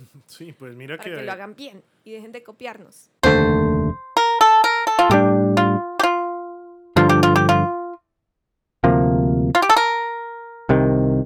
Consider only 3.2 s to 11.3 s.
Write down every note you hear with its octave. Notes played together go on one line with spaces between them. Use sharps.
F1 D#2 D3 A3 C5
A#4
A4
A#4
A4
F4
A2 G3 D4 G4
F4
G4
F4
G2 D3 F3 F4
G4
F4
G4
F4
D2 C3 F3 A#3
F4
G4
A4
A#4
C2 C3 D#3